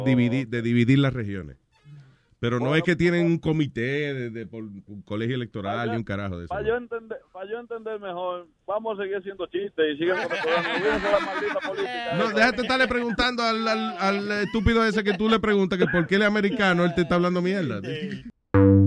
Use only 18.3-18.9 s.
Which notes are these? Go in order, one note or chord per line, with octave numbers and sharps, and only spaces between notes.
G2